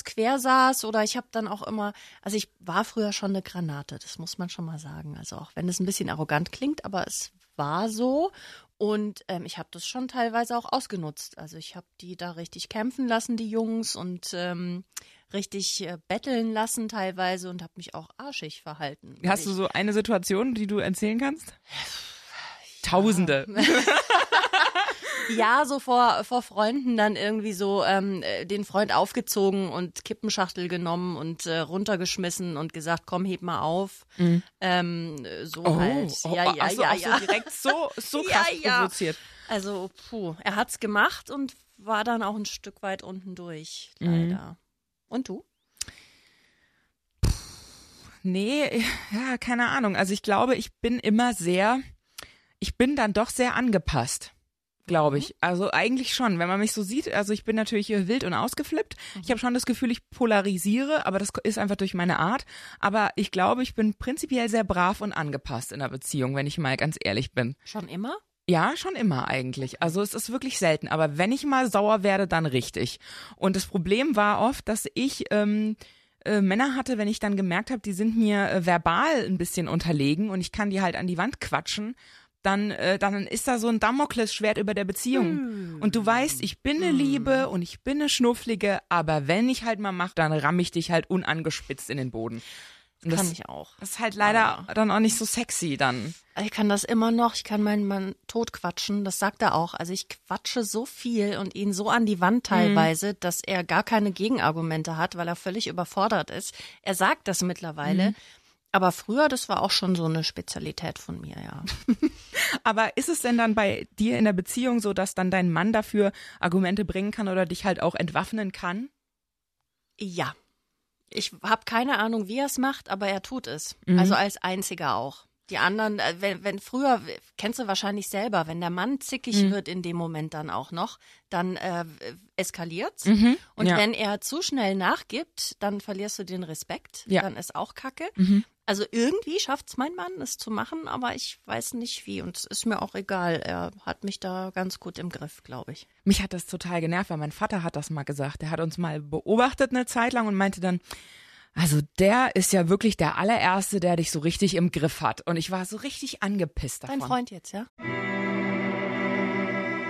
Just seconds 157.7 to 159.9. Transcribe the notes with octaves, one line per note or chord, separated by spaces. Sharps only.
B2 G3 E4
E4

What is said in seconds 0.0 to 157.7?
quer saß oder ich habe dann auch immer, also ich war früher schon eine Granate, das muss man schon mal sagen. Also auch wenn es ein bisschen arrogant klingt, aber es war so und ähm, ich habe das schon teilweise auch ausgenutzt. Also ich habe die da richtig kämpfen lassen, die Jungs, und ähm, richtig äh, betteln lassen teilweise und habe mich auch arschig verhalten. Hast du so eine Situation, die du erzählen kannst? Tausende. ja, so vor, vor Freunden dann irgendwie so ähm, äh, den Freund aufgezogen und Kippenschachtel genommen und äh, runtergeschmissen und gesagt, komm, heb mal auf. Mhm. Ähm, so oh, halt. Oh, ja, ja, also ja, ja. So direkt so, so krass ja, ja. provoziert. Also, puh, er hat's gemacht und war dann auch ein Stück weit unten durch, leider. Mhm. Und du? Nee, ja, keine Ahnung. Also ich glaube, ich bin immer sehr, ich bin dann doch sehr angepasst glaube ich. Also eigentlich schon, wenn man mich so sieht. Also ich bin natürlich wild und ausgeflippt. Ich habe schon das Gefühl, ich polarisiere, aber das ist einfach durch meine Art. Aber ich glaube, ich bin prinzipiell sehr brav und angepasst in der Beziehung, wenn ich mal ganz ehrlich bin. Schon immer? Ja, schon immer eigentlich. Also es ist wirklich selten. Aber wenn ich mal sauer werde, dann richtig. Und das Problem war oft, dass ich ähm, äh, Männer hatte, wenn ich dann gemerkt habe, die sind mir äh, verbal ein bisschen unterlegen und ich kann die halt an die Wand quatschen dann, äh, dann ist da so ein Damoklesschwert über der Beziehung. Hm. Und du weißt, ich bin eine Liebe und ich bin eine Schnufflige, aber wenn ich halt mal mach, dann ramm ich dich halt unangespitzt in den Boden. Und das kann ich auch. Das ist halt leider ja. dann auch nicht so sexy dann. Ich kann das immer noch. Ich kann meinen Mann totquatschen. Das sagt er auch. Also ich quatsche so viel und ihn so an die Wand teilweise, mhm. dass er gar keine Gegenargumente hat, weil er völlig überfordert ist. Er sagt das mittlerweile. Mhm. Aber früher, das war auch schon so eine Spezialität von mir, ja. Aber ist es denn dann bei dir in der Beziehung so, dass dann dein Mann dafür Argumente bringen kann oder dich halt auch entwaffnen kann? Ja. Ich habe keine Ahnung, wie er es macht, aber er tut es. Mhm. Also als einziger auch. Die anderen, äh, wenn, wenn früher, kennst du wahrscheinlich selber, wenn der Mann zickig mhm. wird in dem Moment dann auch noch, dann äh, eskaliert's. Mhm. Und ja. wenn er zu schnell nachgibt, dann verlierst du den Respekt. Ja. Dann ist auch Kacke. Mhm. Also irgendwie schafft's mein Mann, es zu machen, aber ich weiß nicht wie. Und es ist mir auch egal. Er hat mich da ganz gut im Griff, glaube ich. Mich hat das total genervt, weil mein Vater hat das mal gesagt. Er hat uns mal beobachtet eine Zeit lang und meinte dann, also der ist ja wirklich der allererste, der dich so richtig im Griff hat. Und ich war so richtig angepisst davon. Dein Freund jetzt, ja?